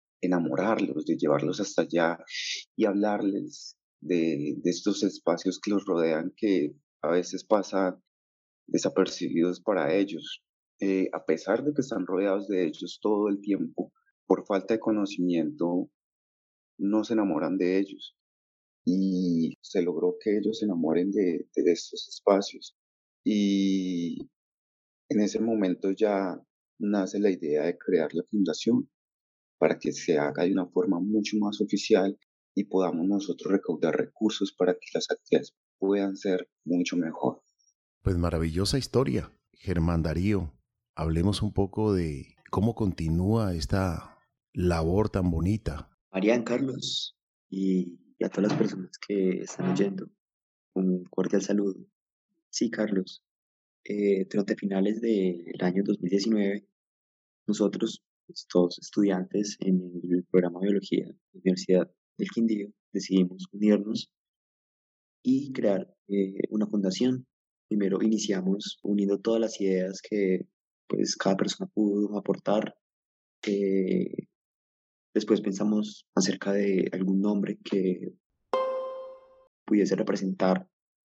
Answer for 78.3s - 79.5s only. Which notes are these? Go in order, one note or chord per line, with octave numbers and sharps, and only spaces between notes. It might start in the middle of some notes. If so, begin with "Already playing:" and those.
C5